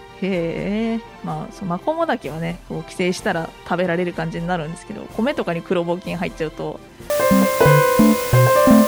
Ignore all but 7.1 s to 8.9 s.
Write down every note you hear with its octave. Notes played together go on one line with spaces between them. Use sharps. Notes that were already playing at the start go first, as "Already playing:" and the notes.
Already playing: D5
C5
G3 C4
C5
B4
D3 C5
A3 D4
B2 C5
C5
D5
A3 C4